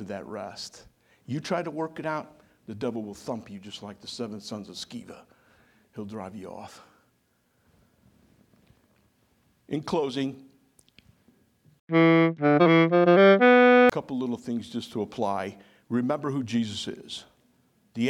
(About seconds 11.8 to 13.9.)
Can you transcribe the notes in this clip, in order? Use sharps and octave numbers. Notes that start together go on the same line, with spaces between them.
E3
D3
F3
E3
F3
F3
G3
B3